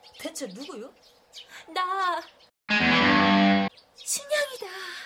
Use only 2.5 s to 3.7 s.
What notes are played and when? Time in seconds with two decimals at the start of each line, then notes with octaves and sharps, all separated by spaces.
2.70 G#3
2.80 E2
2.90 E3
3.01 G2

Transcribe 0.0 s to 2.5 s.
대체 누구요? 나